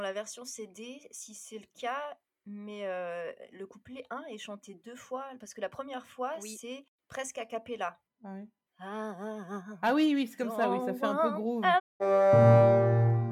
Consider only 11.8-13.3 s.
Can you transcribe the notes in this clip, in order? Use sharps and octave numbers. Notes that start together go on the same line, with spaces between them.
G3
A#2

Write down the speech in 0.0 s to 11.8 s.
la version CD si c'est le cas, mais euh, le couplet 1 est chanté deux fois, parce que la première fois, Oui. c'est presque a cappella. Ah, ouais. Ah, ah, oui, oui, c'est comme ça, oui, ça fait un peu Don't groove. want A